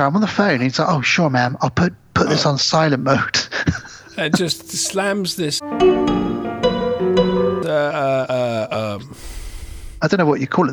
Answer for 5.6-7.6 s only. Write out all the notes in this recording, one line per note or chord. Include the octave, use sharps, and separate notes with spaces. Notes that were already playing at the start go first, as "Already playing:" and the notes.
Already playing: D4
A#3
F#4
D4
A#2 G#4
A#2
A#3
A#3 B4
A#3
F#3
F#3 B4
C3